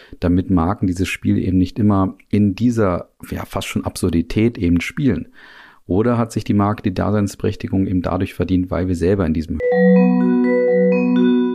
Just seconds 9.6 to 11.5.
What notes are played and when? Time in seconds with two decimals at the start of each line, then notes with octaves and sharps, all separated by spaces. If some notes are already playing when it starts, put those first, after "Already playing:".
Already playing: B4
9.72 F#3
9.96 B3
10.21 F#4
10.44 B4
10.68 F#3
10.92 B3
11.16 F#4